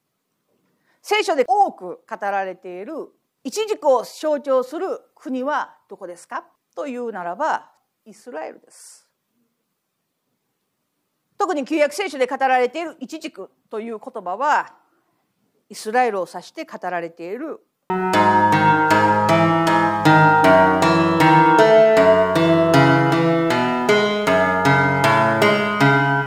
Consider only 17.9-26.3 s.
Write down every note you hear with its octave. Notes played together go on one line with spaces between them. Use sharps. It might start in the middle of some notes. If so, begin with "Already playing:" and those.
Already playing: F#3
G#2
D#3
G#2
E3
G#2
D#3
F#2
E3
D#3
A3
F#2
E3
C#3
E3
B2
G#3
F#2
C#3
A2
G#3
C#3